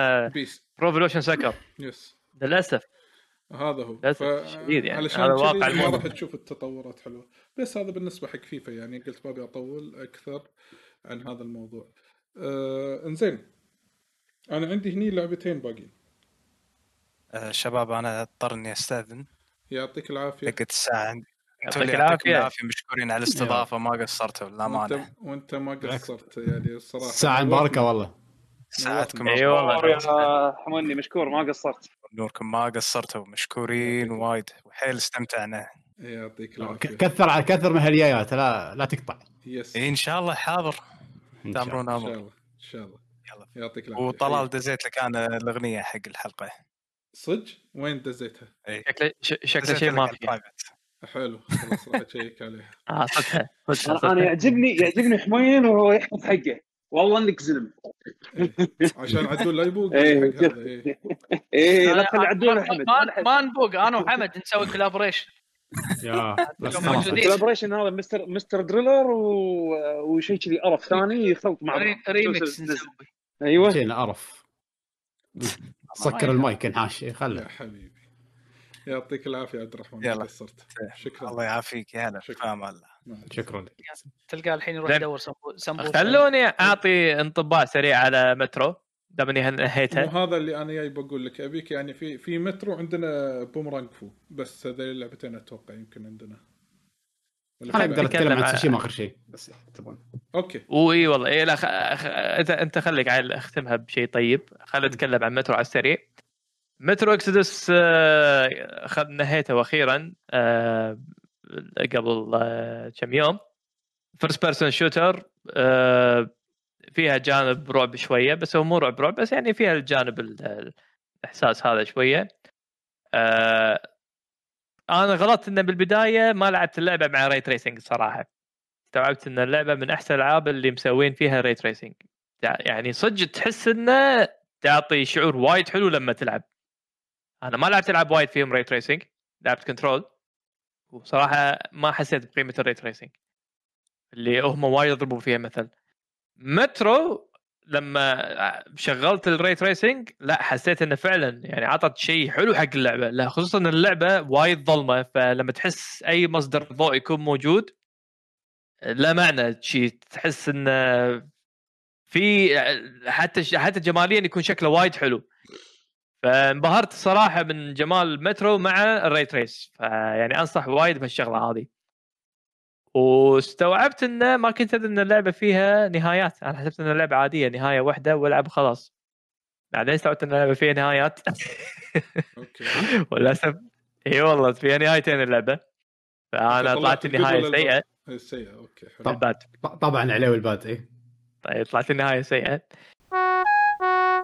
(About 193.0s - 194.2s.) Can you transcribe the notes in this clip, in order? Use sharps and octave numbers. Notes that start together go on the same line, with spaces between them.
F#4
G#5
F#4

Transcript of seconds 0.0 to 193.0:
PES Pro Evolution Soccer بس للأسف. هذا هو. للأسف شديد يعني. علشان واقع ما. راح تشوف التطورات حلوة. بس هذا بالنسبة حق فيفا يعني قلت ما أبي أطول أكثر عن هذا الموضوع. آه إنزين. أنا عندي هني لعبتين باقيين. آه، شباب أنا أضطر إني أستأذن. يعطيك العافية. دقت الساعة عندي يعطيك العافية. العافية. مشكورين على الاستضافة ما قصرتوا للأمانة. وانت, وأنت ما قصرت يعني الصراحه ساعة مباركة والله. ساعتكم اي والله يا حموني مشكور ما قصرت. نوركم ما قصرتوا مشكورين وايد. وحيل استمتعنا. يعطيك ك- العافية. كثر على كثر من هاليايات لا لا تقطع. يس إيه إن شاء الله حاضر. تأمرون إن شاء أمر الله إن شاء الله. يلا. يعطيك العافية. وطلال دزيت لك أنا الأغنية حق الحلقة. صدق؟ وين دزيتها؟ شكله ش- شكله دزيتها شيء ما في. حلو خلاص راح أشيك عليها. آه صدقها صدقها أنا. يعجبني يعجبني حمين وهو يحفظ حقه. والله انك زلم عشان عدول لا يبوق. إيه، حق هذا إيه. إيه لا أنا- تخلي عدول حمد ما نبوق. أنا وحمد نسوي collaboration يا. ال collaboration هذا Mister Mister Driller. وشيء كذي قرف ثاني يخلط مع ريمكس نسوي. أيوه. شيء قرف. سكر المايك انحاش. يا خله. حبيبي. يعطيك العافية عبد الرحمن يلا. ما قصرت شكرا. الله يعافيك يا هلا. شكراً. فاهم الله. شكرا. لك تلقاه الحين يروح. يدور سمبو- سمبوسه خلوني أعطي انطباع سريع على مترو دام إني نهيتها وهذا اللي أنا جاي بقول لك أبيك يعني في في مترو عندنا Boomerang Fu بس هذول اللعبتين أتوقع يمكن عندنا. أنا أقدر أتكلم عن عن- سوشيما آخر شيء بس تبون okay. واي والله إي لا خ... خ... انت أنت خليك عيل أختمها بشيء طيب. خلينا نتكلم عن مترو على السريع. Metro Exodus آه، خد نهيته أخيرا آه، قبل آه، كم يوم. first person shooter فيها جانب رعب شوية بس هو مو رعب رعب بس يعني فيها الجانب ال- الإحساس هذا شوية. أنا غلطت إنه بالبداية ما لعبت اللعبة مع ray tracing صراحة. استوعبت إن اللعبة من أحسن الألعاب اللي مسوين فيها ray tracing يعني صدق تحس إنه تعطي شعور وايد حلو لما تلعب. أنا ما لعبت ألعاب وايد فيهم ray tracing لعبت Control وصراحة ما حسيت بقيمة ال ray tracing اللي هم وايد يضربون فيها مثل. مترو لما شغلت ال ray tracing لا حسيت إنه فعلا يعني عطت شيء حلو حق اللعبة. لا خصوصا اللعبة وايد ظلمة فلما تحس أي مصدر ضوء يكون موجود لا معنى شيء تحس إنه في حتى حتى جماليا يكون شكله وايد حلو. فانبهرت الصراحه من جمال المترو مع ال ray trace فيعني أنصح وايد بهالشغلة هذه. واستوعبت انه ما كنت أدري إن اللعبة فيها نهايات. أنا حسبت إن اللعبة عادية نهاية واحدة والعب خلاص. بعدين استوعبت إن اللعبة فيها نهايات. okay. وللأسف إي والله فيها نهايتين اللعبة. فأنا طلعت النهاية سيئة. السيئه okay حلو. طب. الباد طبعا عليه الباد اي طيب طلعت النهاية سيئة.